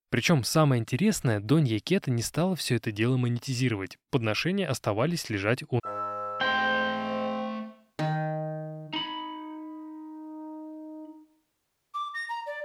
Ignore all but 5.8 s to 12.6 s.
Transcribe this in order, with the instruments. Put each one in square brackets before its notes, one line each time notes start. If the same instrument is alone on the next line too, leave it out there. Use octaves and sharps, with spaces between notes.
[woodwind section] G#2 E6
[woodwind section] G#2 [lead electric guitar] A3 C6 [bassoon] C4 [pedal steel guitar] G5
[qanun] D#3
[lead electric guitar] D#4 B5
[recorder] D6
A#6
A#5
D5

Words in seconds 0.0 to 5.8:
Причем самое интересное, Донья Кета не стала все это дело монетизировать, подношения оставались лежать у